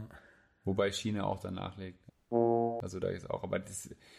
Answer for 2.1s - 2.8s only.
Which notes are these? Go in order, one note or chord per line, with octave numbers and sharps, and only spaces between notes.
A#2